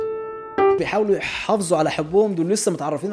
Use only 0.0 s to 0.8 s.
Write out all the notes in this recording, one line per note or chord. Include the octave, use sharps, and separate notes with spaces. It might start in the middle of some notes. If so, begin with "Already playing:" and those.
Already playing: A4
G4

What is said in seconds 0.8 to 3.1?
بيحاولوا يحافظوا على حبهم دول لسه متعرفين